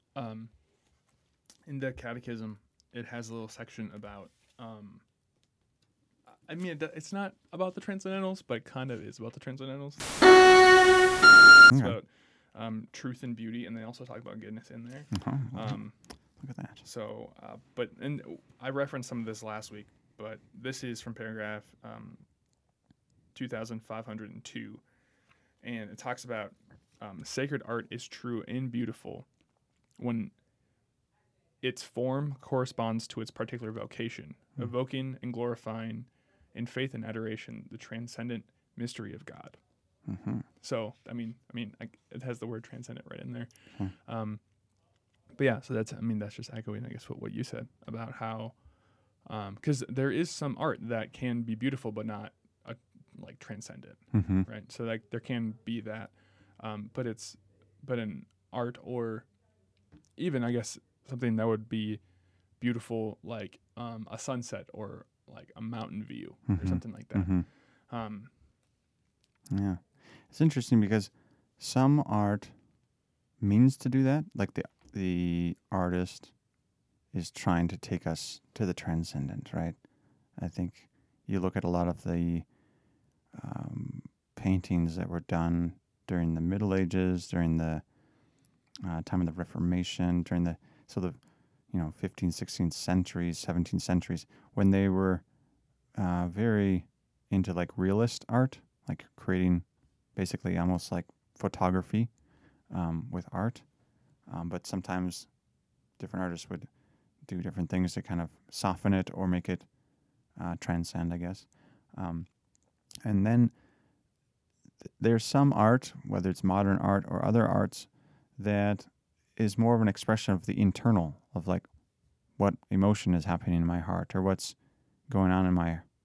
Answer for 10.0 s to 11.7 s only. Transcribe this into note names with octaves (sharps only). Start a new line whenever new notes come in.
F#4
F6